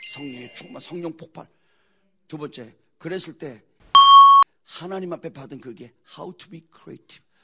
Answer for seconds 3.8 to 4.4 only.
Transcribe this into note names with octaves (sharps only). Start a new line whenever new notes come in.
C#6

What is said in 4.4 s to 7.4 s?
하나님 앞에 받은 그게 how to be creative.